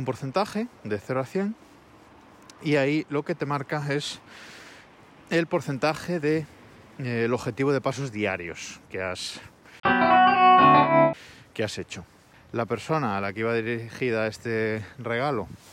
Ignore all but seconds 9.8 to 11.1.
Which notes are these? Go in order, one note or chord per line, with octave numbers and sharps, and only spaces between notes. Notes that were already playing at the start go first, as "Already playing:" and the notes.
F#3 B3 G4
E4
F#4
G4
F#4
D3 A3 C4 F#4
D4
E4